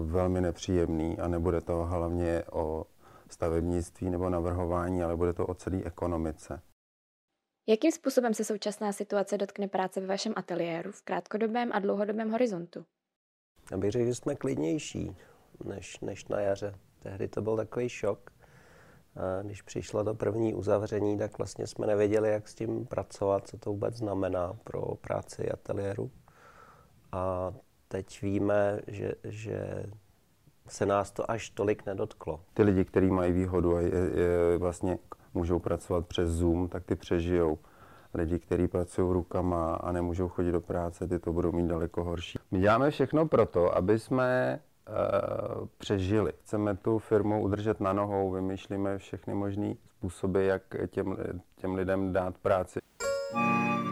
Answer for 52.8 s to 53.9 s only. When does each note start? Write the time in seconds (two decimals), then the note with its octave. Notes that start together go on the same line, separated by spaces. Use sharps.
53.00 A#4 C#5
53.34 A#2 D3 F#3 A#3 G#5 D6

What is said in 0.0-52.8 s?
velmi nepříjemný a nebude to hlavně o stavebnictví nebo navrhování, ale bude to o celé ekonomice. Jakým způsobem se současná situace dotkne práce ve vašem ateliéru v krátkodobém a dlouhodobém horizontu? Já bych řekl, že jsme klidnější než, než na jaře. Tehdy to byl takový šok. A když přišlo do první uzavření, tak vlastně jsme nevěděli, jak s tím pracovat, co to vůbec znamená pro práci ateliéru. A teď víme, že, že se nás to až tolik nedotklo. Ty lidi, kteří mají výhodu a je, je, vlastně můžou pracovat přes Zoom, tak ty přežijou lidi, kteří pracují rukama a nemůžou chodit do práce, ty to budou mít daleko horší. My děláme všechno proto, aby jsme uh, přežili. Chceme tu firmu udržet na nohou, vymýšlíme všechny možné způsoby, jak těm, těm lidem dát práci,